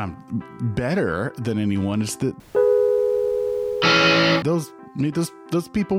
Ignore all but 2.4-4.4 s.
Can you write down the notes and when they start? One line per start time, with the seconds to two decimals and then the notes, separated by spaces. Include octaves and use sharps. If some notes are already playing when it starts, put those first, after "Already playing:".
2.55 G#4 B4
3.83 E3 C#4